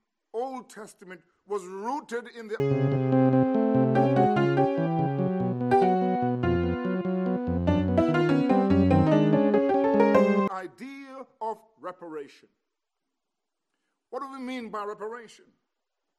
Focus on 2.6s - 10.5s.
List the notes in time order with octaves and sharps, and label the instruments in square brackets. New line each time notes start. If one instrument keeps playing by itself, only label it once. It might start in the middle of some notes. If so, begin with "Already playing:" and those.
Already playing: [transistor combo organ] C#3 [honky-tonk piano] G#4
[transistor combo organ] C3
C3
C4
C4
A3
C3
[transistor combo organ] C#4 [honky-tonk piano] G4
[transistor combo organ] G#3 [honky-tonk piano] F#4
[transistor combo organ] C#3 [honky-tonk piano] F4
[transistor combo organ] C#4 [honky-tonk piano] G4
[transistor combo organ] E3
C#3
F#3
B2
B3
[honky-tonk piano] G4
[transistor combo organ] F#3 [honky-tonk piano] F#4
[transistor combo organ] B3
B2
[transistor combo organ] F2 [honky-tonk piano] F4
[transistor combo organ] B3
F#3
F#3
B3
F2
[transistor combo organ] F#2 [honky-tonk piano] D4
[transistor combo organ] B3
[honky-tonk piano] E4
[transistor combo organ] D#3
[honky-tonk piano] F4
[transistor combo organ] B3 [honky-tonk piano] C#4
[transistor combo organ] G3 [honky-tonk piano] C4
[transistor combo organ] F#2 [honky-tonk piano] C#4
[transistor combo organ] D#3 [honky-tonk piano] C4
[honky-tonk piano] D#4
[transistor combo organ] G#3 [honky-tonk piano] D4
[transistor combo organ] C#4 [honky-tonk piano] D4
[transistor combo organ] C#4 [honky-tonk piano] G#4
[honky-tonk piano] G4
[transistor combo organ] C#4
[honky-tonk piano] A4
[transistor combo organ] G#3
[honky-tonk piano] A#4
[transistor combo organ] G3 [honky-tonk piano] C5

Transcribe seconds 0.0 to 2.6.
Old Testament was rooted in the